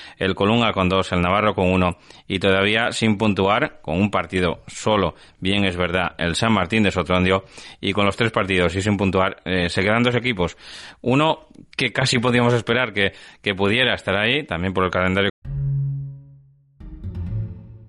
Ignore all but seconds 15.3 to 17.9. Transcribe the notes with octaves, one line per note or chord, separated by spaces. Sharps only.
C#3
D#3
F#2
F2
A2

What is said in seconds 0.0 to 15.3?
el Colunga con dos, el Navarro con uno. Y todavía sin puntuar con un partido partido solo, bien es verdad, el San Martín de Sotrondio, y con los tres partidos y sin puntuar, eh, se quedan dos equipos. Uno que casi podíamos esperar que, que pudiera estar ahí, también por el calendario